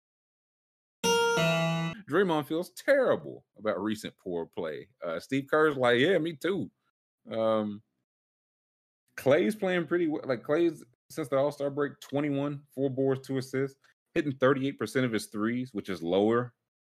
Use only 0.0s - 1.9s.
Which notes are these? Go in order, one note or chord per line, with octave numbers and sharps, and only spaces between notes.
A#4
E3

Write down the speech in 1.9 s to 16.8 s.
Draymond feels terrible about recent poor play. Uh, Steve Kerr's like, yeah, me too. Um, Klay's playing pretty well. Like Klay's since the All Star break, twenty one, four boards, two assists, hitting thirty eight percent of his threes, which is lower